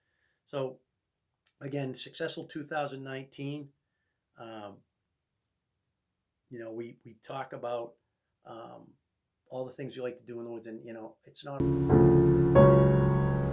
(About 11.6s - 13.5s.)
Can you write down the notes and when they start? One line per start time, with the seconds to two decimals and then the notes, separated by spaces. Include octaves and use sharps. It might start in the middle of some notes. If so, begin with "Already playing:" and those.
Already playing: D2 C#3 F3
11.89 D2 C#3 F3
12.55 C#2 C#3 F#3 C#4 C#5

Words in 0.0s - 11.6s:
So again, successful 2019. Um, you know, we, we talk about um, all the things we like to do in the woods, and you know, it's not